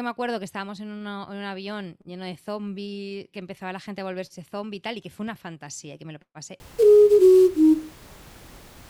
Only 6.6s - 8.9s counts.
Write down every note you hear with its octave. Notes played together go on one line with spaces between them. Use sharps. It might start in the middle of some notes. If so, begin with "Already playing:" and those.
A#4
G#4
G#4
F#4
D#4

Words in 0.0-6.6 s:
me acuerdo que estábamos en, en, un avión lleno de zombies, que empezaba la gente a volverse zombie y tal, y que fue una fantasía y que me lo pasé